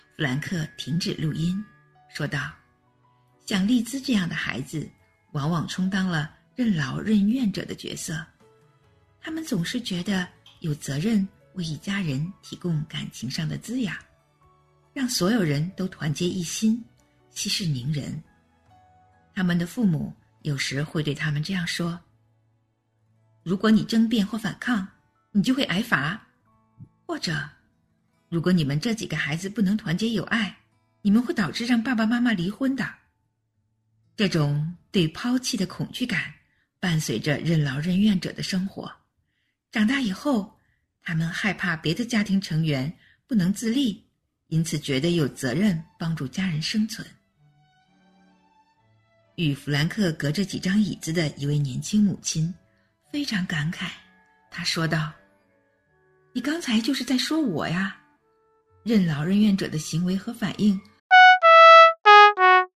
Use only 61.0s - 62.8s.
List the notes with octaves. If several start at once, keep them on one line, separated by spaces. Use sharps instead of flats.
F#5
E5
G#4
F#4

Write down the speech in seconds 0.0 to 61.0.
兰克停止录音，说道：“像丽兹这样的孩子，往往充当了任劳任怨者的角色，他们总是觉得有责任。”为一家人提供感情上的滋养，让所有人都团结一心，息事宁人。他们的父母有时会对他们这样说：“如果你争辩或反抗，你就会挨罚；或者，如果你们这几个孩子不能团结友爱，你们会导致让爸爸妈妈离婚的。”这种对抛弃的恐惧感，伴随着任劳任怨者的生活。长大以后。他们害怕别的家庭成员不能自立，因此觉得有责任帮助家人生存。与弗兰克隔着几张椅子的一位年轻母亲非常感慨，她说道：“你刚才就是在说我呀？任劳任怨者的行为和反应，